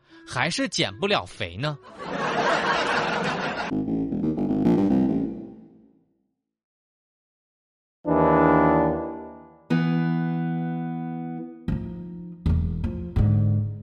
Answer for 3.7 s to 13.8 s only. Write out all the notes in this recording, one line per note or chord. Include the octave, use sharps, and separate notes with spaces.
G#1
A1
E1
D#2
G1
G#1
A#1
G2
C2
A1
D#2 E3 D4
E3 B3
F3 D#4
E1 E2
F3
G#2 D3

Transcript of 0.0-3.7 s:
还是减不了肥呢？